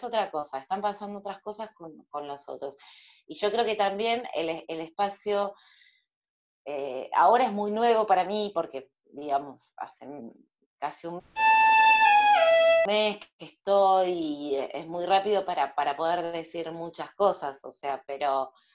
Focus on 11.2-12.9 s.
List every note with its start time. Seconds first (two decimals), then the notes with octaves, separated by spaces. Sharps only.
11.39 A5
12.04 G#5
12.38 E5